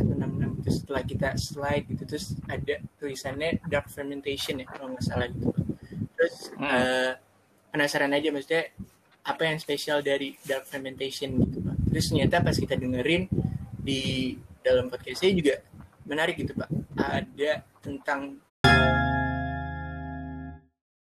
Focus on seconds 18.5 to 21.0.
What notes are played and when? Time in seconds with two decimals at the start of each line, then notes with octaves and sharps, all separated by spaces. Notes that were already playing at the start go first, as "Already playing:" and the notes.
18.64 D#2 C3 F5 G#5 G#6 A6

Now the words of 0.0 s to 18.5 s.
166 itu setelah kita slide gitu terus ada tulisannya dark fermentation ya kalau nggak salah gitu terus Hmm. eh, penasaran aja maksudnya apa yang spesial dari dark fermentation gitu pak? Terus ternyata pas kita dengerin di dalam podcastnya juga menarik gitu pak. Ada tentang